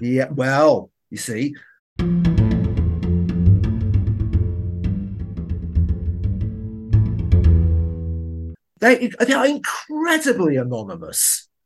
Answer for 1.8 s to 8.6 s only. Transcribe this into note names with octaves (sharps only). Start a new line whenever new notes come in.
F3
E3
A2
F2
F2
E2
F2
F2
G2
A2
A2
G2
A2
A2
F2
G2
F2
E2
F2
E2
E2
F2
F2
G2
A2
A2
F2
E2
F2
E2